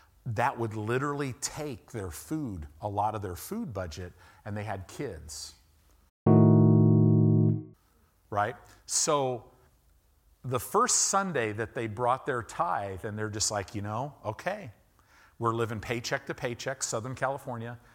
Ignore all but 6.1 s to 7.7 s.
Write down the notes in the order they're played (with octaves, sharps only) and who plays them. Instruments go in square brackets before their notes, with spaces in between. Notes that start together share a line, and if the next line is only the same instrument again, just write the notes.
[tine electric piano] A2 D#3 A3 D#4 F#4